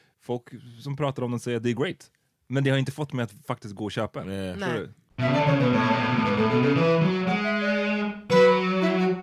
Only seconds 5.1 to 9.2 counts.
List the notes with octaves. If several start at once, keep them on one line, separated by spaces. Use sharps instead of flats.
B2 E5
C#3
D3 D5
C#3 C#5
B2 B4
A2 C#5
B2
A2
B2
A2
B2
A2
G#2 B4
A2 A4
B2 A4
C#3 A4
E3 B4
F#3
G#3 F#5
E5
D5
F#3 B4
E4
F#4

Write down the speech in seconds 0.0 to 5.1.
folk som pratar om dem säger att det är great. Men det har inte fått mig att faktiskt gå och köpa en. Yeah. Nej.